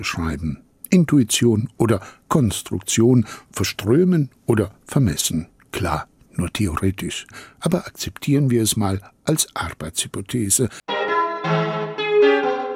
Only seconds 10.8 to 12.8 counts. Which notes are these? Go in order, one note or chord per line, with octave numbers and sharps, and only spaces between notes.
G#2 G3 A#4
E4
D#3 G#3
G#4
C#4 G4 G#4
B3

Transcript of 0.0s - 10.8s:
schreiben. Intuition oder Konstruktion, verströmen oder vermessen. Klar, nur theoretisch. Aber akzeptieren wir es mal als Arbeitshypothese,